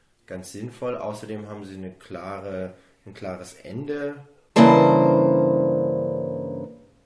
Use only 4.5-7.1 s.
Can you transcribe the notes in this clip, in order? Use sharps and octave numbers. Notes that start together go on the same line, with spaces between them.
G2 C#3 E3 A#3 C5 A5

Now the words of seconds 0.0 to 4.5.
ganz sinnvoll. Außerdem haben sie eine klare, ein klares Ende